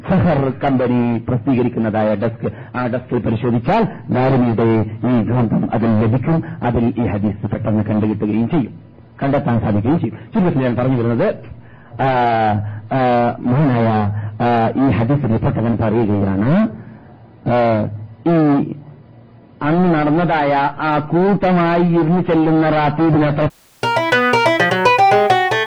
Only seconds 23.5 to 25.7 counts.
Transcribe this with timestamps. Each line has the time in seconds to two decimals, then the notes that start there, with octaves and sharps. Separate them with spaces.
23.83 A#4
23.96 E4
24.12 B3
24.33 A#4
24.46 E4
24.60 F3
24.71 F#3
24.85 B4
24.98 G4
25.11 G#3
25.30 F#4
25.51 A3